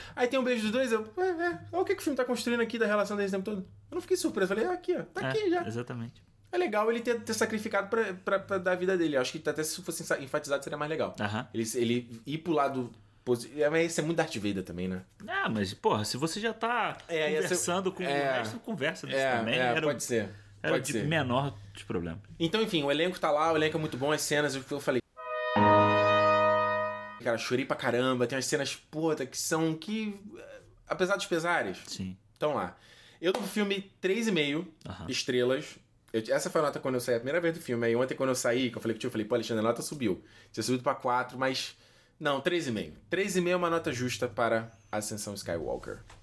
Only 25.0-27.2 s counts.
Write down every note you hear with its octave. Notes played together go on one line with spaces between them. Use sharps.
B4 D#5
G#2